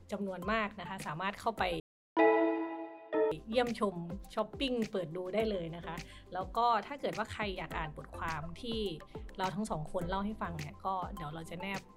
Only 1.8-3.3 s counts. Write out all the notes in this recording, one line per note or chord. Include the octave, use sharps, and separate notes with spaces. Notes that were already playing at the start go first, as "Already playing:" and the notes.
E4 A4 E5 G#5
D#4 A4 D#5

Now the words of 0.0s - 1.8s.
จำนวนมากนะคะ สามารถเข้าไป